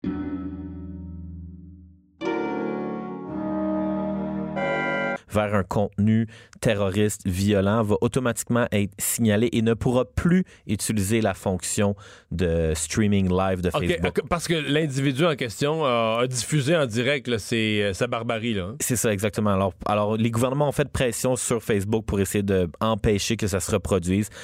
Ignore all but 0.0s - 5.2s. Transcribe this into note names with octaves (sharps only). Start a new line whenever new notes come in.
E2 F#3 C#4 D4
D2 F#3 C#4 E4 F#4 A#4 D5
D#2 G3 D#4
G1 C#5 F5 G5 B5